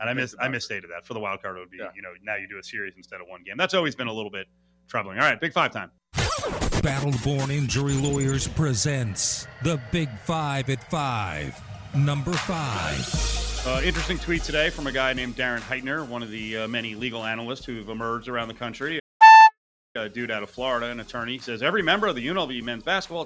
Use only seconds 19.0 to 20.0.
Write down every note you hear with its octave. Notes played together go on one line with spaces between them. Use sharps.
A5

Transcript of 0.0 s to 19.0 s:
And I miss I misstated that. For the wild card, it would be Yeah. you know now you do a series instead of one game. That's always been a little bit troubling. All right, big five time. Battleborn Injury Lawyers presents the Big Five at Five. Number five. Uh, interesting tweet today from a guy named Darren Heitner, one of the uh, many legal analysts who've emerged around the country.